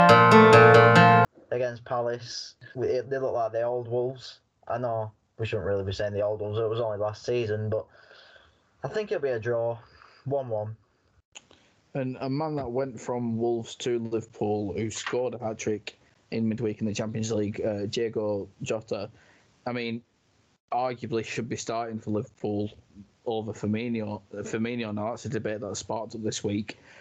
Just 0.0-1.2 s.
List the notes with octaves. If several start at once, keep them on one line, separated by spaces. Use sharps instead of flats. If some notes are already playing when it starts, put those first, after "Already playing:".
Already playing: F3 C5 D5
A#2
A3
A#2
A#2
F3